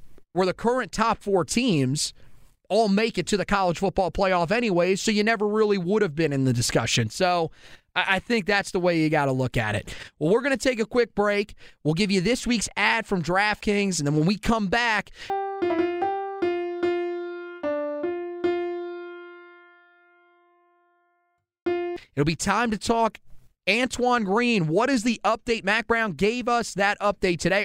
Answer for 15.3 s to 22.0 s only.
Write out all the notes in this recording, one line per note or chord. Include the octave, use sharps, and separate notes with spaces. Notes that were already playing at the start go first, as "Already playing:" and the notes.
Already playing: G4
F4
E4
F4
G4
F4
F4
D4
F4
F4
F4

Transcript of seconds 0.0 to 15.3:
where the current top four teams all make it to the college football playoff anyways, so you never really would have been in the discussion. So I think that's the way you got to look at it. Well, we're going to take a quick break. We'll give you this week's ad from DraftKings, and then when we come back,